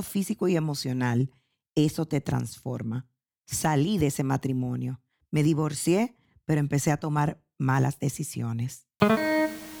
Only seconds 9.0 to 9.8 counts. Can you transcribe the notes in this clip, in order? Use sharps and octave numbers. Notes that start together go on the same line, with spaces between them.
G#3
A3
D#4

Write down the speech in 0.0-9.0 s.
físico y emocional, eso te transforma. Salí de ese matrimonio, me divorcié, pero empecé a tomar malas decisiones.